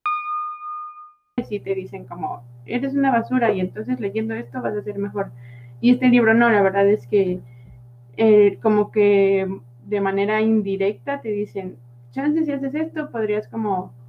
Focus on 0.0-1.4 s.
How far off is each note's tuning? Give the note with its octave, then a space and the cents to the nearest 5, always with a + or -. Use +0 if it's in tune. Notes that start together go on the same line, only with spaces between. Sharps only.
D#6 -30